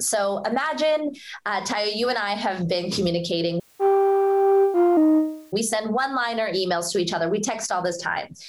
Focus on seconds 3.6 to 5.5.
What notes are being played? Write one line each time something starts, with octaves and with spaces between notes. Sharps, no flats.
G4
F4
D#4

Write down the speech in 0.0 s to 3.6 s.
So imagine, uh, Tayo, you and I have been communicating.